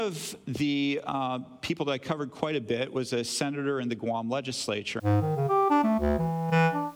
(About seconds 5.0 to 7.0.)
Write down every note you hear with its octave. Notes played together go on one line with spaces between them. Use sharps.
G#2
D#3
C#3
G4
D4
A3
D2
E3
E3
D4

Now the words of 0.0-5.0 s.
of the uh, people that I covered quite a bit was a senator in the Guam legislature.